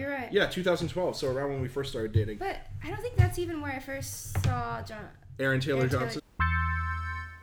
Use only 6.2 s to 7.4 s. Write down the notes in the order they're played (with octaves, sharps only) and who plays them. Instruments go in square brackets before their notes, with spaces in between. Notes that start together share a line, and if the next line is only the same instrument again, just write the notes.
[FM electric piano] E2 C6 E6 G6 A6 C#7